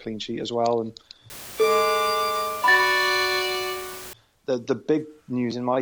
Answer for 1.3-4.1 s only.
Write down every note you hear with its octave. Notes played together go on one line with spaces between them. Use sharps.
G#3 A4 D6
F#4 D5 B5 A6